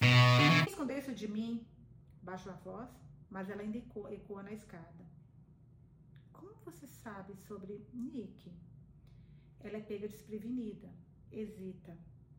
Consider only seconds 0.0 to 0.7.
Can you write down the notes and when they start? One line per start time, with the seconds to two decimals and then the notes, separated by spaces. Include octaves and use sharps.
0.02 B2
0.39 D3
0.50 E3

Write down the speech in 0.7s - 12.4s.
esconder isso de mim? Baixo a voz, mas ela ainda ecoa, ecoa na escada. Como você sabe sobre Nick? Ela é pega desprevenida, hesita.